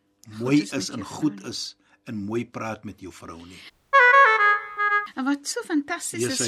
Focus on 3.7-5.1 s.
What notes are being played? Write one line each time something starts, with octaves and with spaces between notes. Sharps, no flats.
C#5
B4
C#5
A4
G#4
G#4
G#4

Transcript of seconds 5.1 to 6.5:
En wat so fantasties Ja, is.